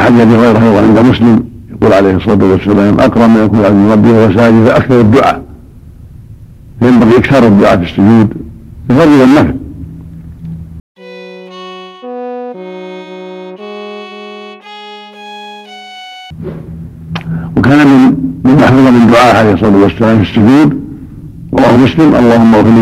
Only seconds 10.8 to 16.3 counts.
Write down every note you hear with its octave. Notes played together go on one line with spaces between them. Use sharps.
F#3 B4
F#4
B3
F#3 D#4
F#3
G#3 F#4
G#3
G#3 G#4
G#5
F#5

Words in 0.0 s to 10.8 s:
حديث أبي هريرة أيضا عند مسلم يقول عليه الصلاة والسلام أكرم من يكون عبد ربه وهو ساجد فأكثر الدعاء. فينبغي إكثار الدعاء في السجود بفضل والنفع